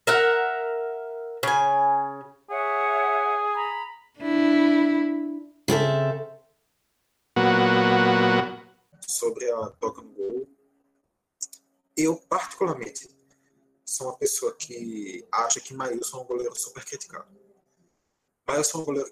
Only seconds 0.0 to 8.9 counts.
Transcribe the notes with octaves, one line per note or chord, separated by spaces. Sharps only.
A#4 E5 F#5
C#3 G#5
G#4 C#5 E5 F#5
A#5 B5
D4 E4
C#3 C4 A4 E5
A#2 F#3 B3 F#4